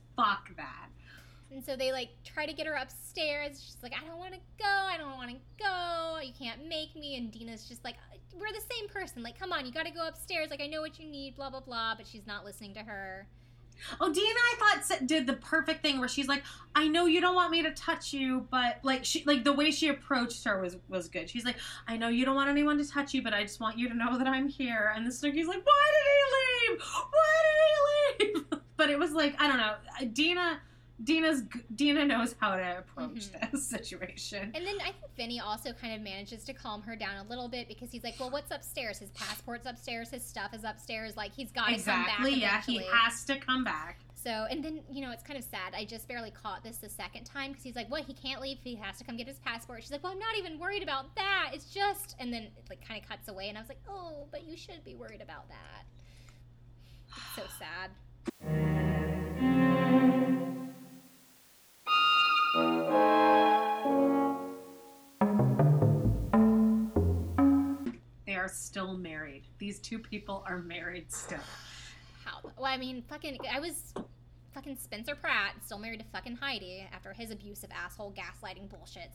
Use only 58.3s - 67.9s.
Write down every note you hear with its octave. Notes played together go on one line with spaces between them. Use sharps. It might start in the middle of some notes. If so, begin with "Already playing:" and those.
D#2 D#3 E3 F#3 A3
C#3 F3 F#3 C4
D#6 F6
E2
A3 D#4 C5 G#5
F#2 A#2 C#4
G#3
C3
D3
A2
G#1
A3
F2
C#4